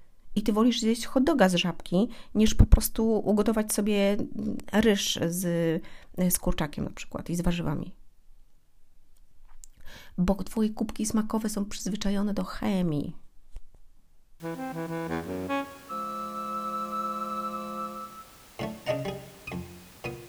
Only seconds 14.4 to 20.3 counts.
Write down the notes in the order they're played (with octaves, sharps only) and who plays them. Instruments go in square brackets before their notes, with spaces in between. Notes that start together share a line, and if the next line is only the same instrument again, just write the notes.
[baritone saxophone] E3
C4
E3
E3
E2
F#2
C#4
[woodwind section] F3 G#3 D6 E6
[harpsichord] A2 D3 A3
C#3 D4 D#4 D#5 F#5 A#5
G3 G#4
F2 D#6
A#2 B3 D#6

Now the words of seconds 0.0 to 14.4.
I ty wolisz zjeść hot doga z żabki, niż po prostu ugotować sobie ryż z, z kurczakiem na przykład i z warzywami. Bo twoje kubki smakowe są przyzwyczajone do chemii.